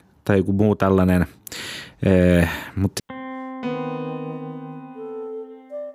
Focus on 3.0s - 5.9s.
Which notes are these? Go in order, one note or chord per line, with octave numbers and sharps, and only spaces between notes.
C4
D#3 B3
A4
D5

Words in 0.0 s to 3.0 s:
tai joku muu tällainen. Eh, mutta